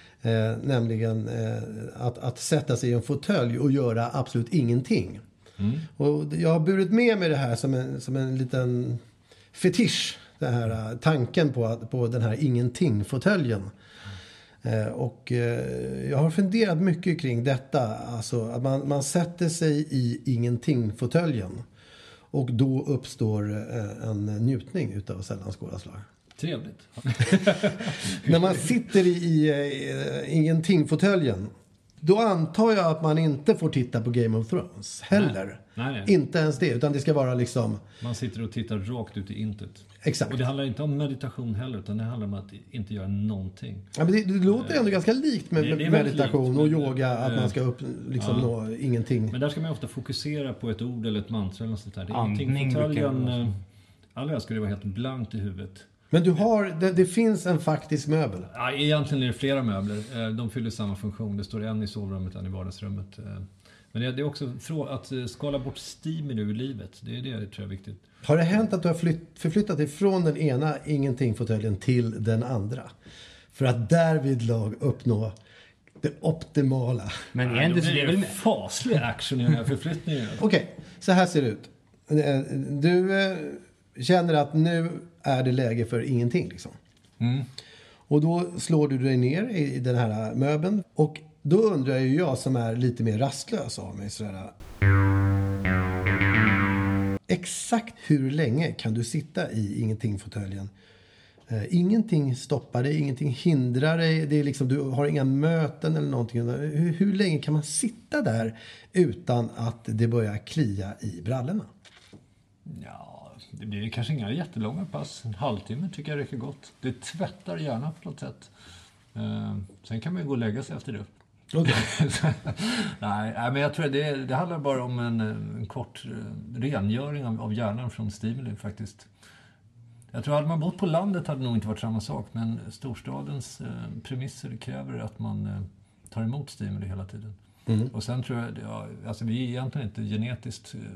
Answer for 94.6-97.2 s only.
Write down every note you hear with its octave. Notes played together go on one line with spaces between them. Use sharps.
G2
F#2
G2
G2
A2
G2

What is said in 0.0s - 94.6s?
Eh, nämligen eh, att, att sätta sig i en fåtölj och göra absolut ingenting. Och jag har burit med mig det här som en, som en liten fetisch. Den här eh, tanken på, på den här ingenting-fåtöljen. Eh, och eh, jag har funderat mycket kring detta. Alltså att man, man sätter sig i ingenting-fåtöljen. Och då uppstår eh, en njutning utav sällan skådat slag. Trevligt. När man sitter i, i eh, ingenting-fåtöljen. Då antar jag att man inte får titta på Game of Thrones heller. Nej, nej. Inte ens det. Utan det ska vara liksom... Man sitter och tittar rakt ut i intet. Exakt. Och det handlar inte om meditation heller, utan det handlar om att inte göra någonting. Ja, men det, det låter ändå ganska likt med Det- meditation likt, och men- yoga. Att eh, man ska upp, liksom ja. nå ingenting. Men där ska man ofta fokusera på ett ord eller ett mantra eller något sånt där. Det är Andning ingenting. Fåtöljen... eh, Allra ska det vara helt blankt i huvudet. Men du har, det, det finns en faktisk möbel. Ja, egentligen är det flera möbler. Eh, De fyller samma funktion. Det står en i sovrummet, en i vardagsrummet. Eh, Men det är också att eh, skala bort stimuli ur livet. Det är det jag tror jag är viktigt. Har det hänt att du har flytt, förflyttat dig från den ena ingenting-fåtöljen till den andra? För att därvidlag uppnå det optimala. Men blir det är det väl faslig action i den här förflyttningen. Okej, så här ser det ut. Du känner att nu är det läge för ingenting liksom. Och då slår du dig ner i den här möbeln. Och då undrar ju jag som är lite mer rastlös av mig sådär.